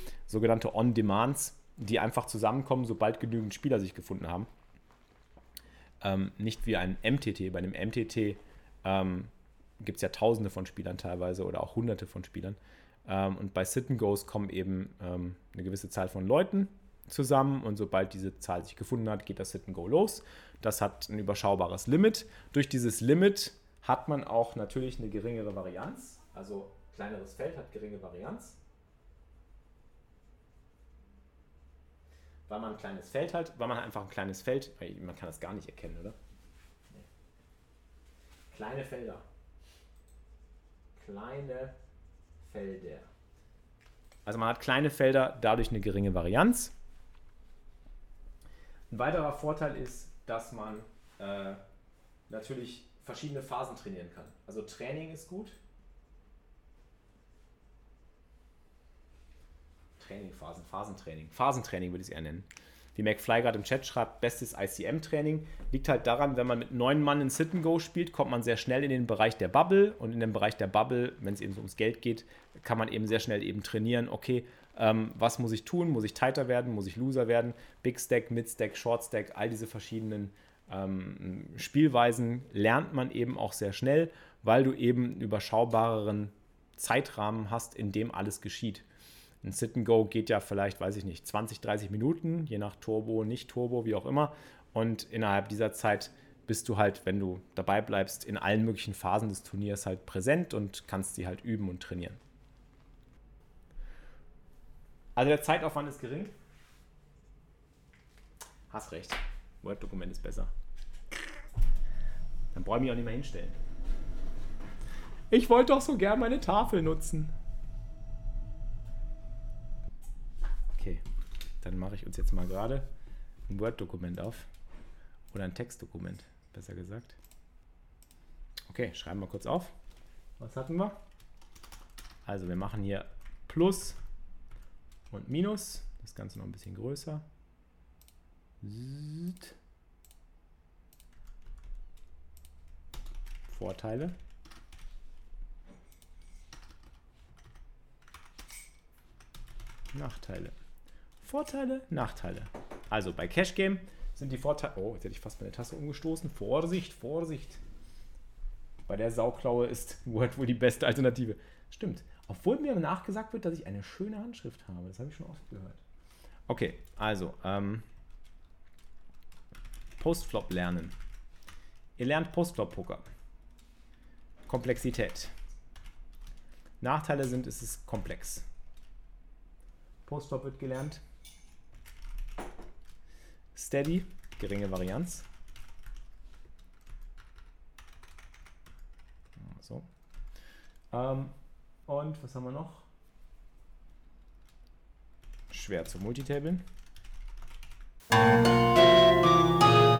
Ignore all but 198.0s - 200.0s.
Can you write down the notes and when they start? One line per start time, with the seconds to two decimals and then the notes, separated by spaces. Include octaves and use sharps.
198.12 B1 A2 A#3
198.45 F4 F#5
198.76 C2 F3 F#4 E5
199.23 E3 A#5 D6
199.61 A#2 C#3 G#4 D#6